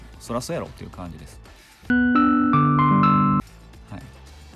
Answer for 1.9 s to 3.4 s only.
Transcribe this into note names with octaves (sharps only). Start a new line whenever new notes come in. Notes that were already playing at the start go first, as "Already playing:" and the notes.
Already playing: B3 F#6
D4 E6
D3 D6
C6
G3
E6